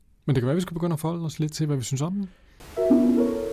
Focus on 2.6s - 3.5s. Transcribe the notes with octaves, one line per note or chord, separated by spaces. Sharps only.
F#4 A#4 E5
B3 C#4 D4 E4 F4
A4 A#4 C#5